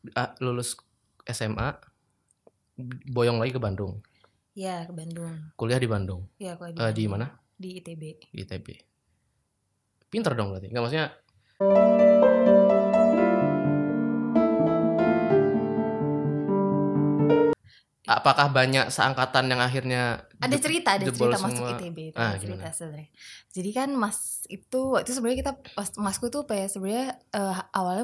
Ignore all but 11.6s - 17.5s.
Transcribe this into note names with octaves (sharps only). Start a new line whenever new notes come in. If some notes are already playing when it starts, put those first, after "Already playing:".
Already playing: G3 D5
D5
A#3 E5
A#3 D5
A#3 C5
G3 D5
G3 E5
A#3 E5
E4
G3 F4
D3
D3
A#3
A#3
A3 E4
E3
E4
A3
F4
A2
D3 G4
A3
A3
D3
D3
G3
D3
D3
D3 A4
A#4